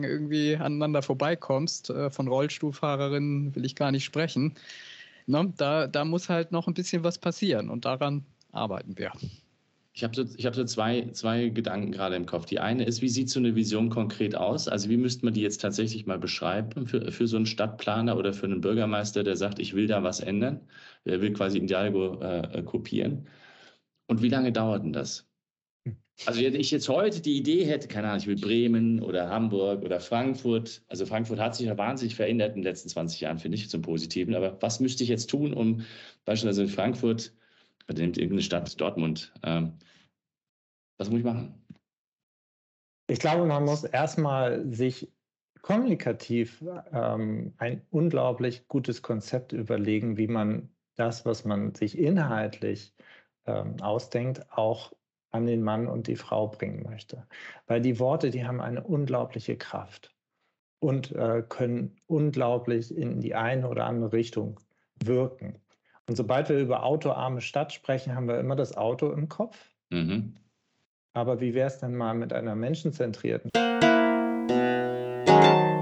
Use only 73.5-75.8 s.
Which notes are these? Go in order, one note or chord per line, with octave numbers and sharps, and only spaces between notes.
A#3 C5 F#5
A#3 E4 F#5
B2
D#3 F#3 G#3 C#4
C5 A5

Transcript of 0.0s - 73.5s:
irgendwie aneinander vorbeikommst. Äh, von Rollstuhlfahrerinnen will ich gar nicht sprechen. Ne? Da, da muss halt noch ein bisschen was passieren und daran arbeiten wir. Ich habe so, ich hab so zwei, zwei Gedanken gerade im Kopf. Die eine ist, wie sieht so eine Vision konkret aus? Also wie müsste man die jetzt tatsächlich mal beschreiben für, für so einen Stadtplaner oder für einen Bürgermeister, der sagt, ich will da was ändern, der will quasi Indialgo äh, kopieren. Und wie lange dauert denn das? Also wenn ich jetzt heute die Idee hätte, keine Ahnung, ich will Bremen oder Hamburg oder Frankfurt. Also Frankfurt hat sich ja wahnsinnig verändert in den letzten 20 Jahren, finde ich, zum Positiven. Aber was müsste ich jetzt tun, um beispielsweise in Frankfurt oder nimmt irgendeine Stadt, Dortmund. Ähm, was muss ich machen? Ich glaube, man muss erstmal sich kommunikativ ähm, ein unglaublich gutes Konzept überlegen, wie man das, was man sich inhaltlich ähm, ausdenkt, auch an den Mann und die Frau bringen möchte. Weil die Worte, die haben eine unglaubliche Kraft und äh, können unglaublich in die eine oder andere Richtung wirken. Und sobald wir über autoarme Stadt sprechen, haben wir immer das Auto im Kopf. Mhm. Aber wie wäre es denn mal mit einer menschenzentrierten